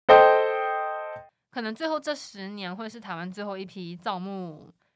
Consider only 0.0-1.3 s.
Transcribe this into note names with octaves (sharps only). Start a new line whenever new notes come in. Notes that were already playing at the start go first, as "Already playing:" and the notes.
A4 C5 D#5 G5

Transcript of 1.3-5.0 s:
可能最后这十年会是台湾最后一批造木